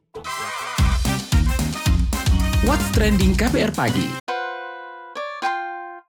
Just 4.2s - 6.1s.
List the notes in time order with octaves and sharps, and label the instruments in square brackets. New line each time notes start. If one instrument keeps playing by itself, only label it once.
[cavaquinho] F4 B4 C5 F#5
C#5 D5
F4 G5 G#5 C6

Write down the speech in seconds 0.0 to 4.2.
Trending KBR Pagi,